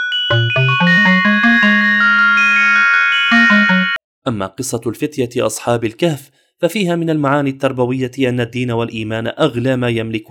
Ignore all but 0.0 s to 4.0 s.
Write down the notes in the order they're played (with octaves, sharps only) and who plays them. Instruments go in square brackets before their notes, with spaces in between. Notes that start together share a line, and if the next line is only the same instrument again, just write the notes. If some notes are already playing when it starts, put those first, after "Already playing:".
Already playing: [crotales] F#6
F#7
[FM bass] A#2 [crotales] F#6
[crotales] D#7
[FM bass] C3
[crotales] C#6
[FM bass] F3
[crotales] A#6
[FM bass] G#3
[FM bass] F#3 [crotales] C7
[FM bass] G#3 [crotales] G#6
[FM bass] A#3 [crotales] G#6
[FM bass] G#3 [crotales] F7
[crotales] A#6
F6
F6
D#7
C#7
F#6
F#6
F#7
[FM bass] A#3 [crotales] A#6
[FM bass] G#3 [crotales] F#6
[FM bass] F#3 [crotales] F#6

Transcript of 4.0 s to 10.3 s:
أما قصة الفتية أصحاب الكهف ففيها من المعاني التربوية أن الدين والإيمان أغلى ما يملك